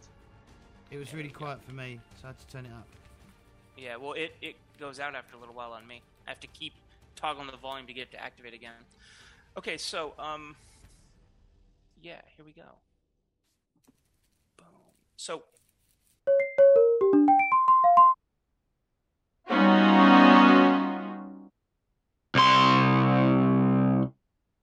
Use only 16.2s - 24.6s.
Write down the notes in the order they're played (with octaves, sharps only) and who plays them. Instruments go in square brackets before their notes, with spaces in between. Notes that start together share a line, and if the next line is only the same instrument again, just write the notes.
[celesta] C#5
C7
C#5
A#4
G4
D4
G5
D7
C6
C6
F5
C6
[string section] G3 B3 C#4 D#4 F4 F#4
[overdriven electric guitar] C2 C6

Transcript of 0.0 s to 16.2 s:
It was There really we go. quiet for me, so I had to turn it up. Yeah, well, it, it goes out after a little while on me. I have to keep toggling the volume to get it to activate again. Okay, so, um, yeah, here we go. So,